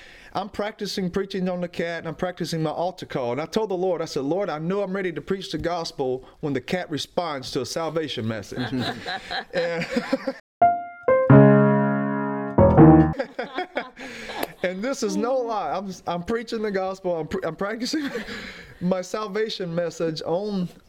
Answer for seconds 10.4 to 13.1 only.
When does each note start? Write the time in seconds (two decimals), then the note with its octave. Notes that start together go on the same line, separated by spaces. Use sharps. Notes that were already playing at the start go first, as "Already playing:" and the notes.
10.62 F5
11.08 C5
11.30 C#3 G#3
12.58 E1 C#5
12.77 D#2 D#3 E3